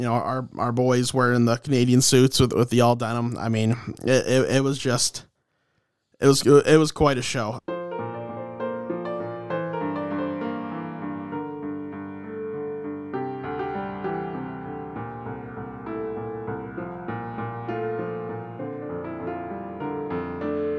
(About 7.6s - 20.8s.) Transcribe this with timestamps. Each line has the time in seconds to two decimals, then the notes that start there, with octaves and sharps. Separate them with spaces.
7.68 F3 C5
7.91 A#4
7.99 A#2
8.14 D5
8.29 A#2
8.37 C5
8.60 A#3 C5
8.90 F3
9.05 D5
9.20 A#2
9.50 E3 C5
9.73 A#4
9.81 G2
9.96 D5
10.11 G2
10.19 C5
10.41 A#3
10.72 E3
11.02 G2
11.32 D3 A#4
11.62 G2
11.92 G2
12.24 A3
12.54 D3
12.84 G2
13.13 C3 G4
13.44 D2
13.59 G4
13.75 G3
14.04 E3 G4
14.35 C3
14.65 D2
14.96 A#2
15.26 C2
15.56 C2
15.86 A3 E4
16.17 A#2
16.47 C2
16.78 F3
17.08 A#2
17.38 A#2
17.68 A3 F4
17.99 F3
18.29 A#2
18.59 D3 C4
18.82 D4
18.89 F2
19.04 E4
19.20 F2
19.27 F4
19.50 G3
19.80 D3 A#4
20.10 F2 A4
20.41 A3 D4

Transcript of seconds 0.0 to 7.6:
you know our our boys wearing the Canadian suits with with the all denim. I mean, it, it, it was just it was it was quite a show.